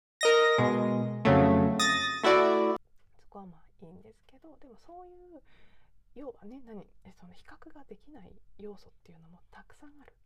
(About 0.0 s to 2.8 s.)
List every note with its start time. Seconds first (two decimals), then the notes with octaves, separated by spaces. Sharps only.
0.21 A#4 D#5 A#6
0.58 B2 G#3
1.25 F2 C#3 F#3 A3
1.79 D#6 A6 A#6
2.23 A3 E4 F#4 D5